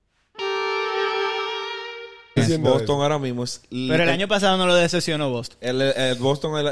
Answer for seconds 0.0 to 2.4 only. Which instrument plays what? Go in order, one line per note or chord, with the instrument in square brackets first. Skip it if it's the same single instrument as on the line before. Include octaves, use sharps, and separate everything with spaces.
[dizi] G4 [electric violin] A4 [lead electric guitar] A#4